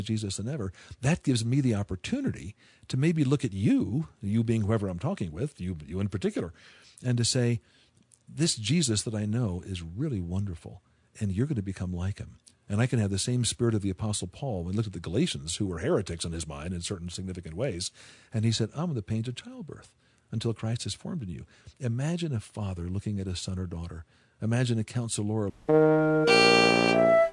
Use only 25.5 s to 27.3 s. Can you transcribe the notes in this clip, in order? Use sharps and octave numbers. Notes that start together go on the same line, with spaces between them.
D#3 A#4
A#1 G4
E5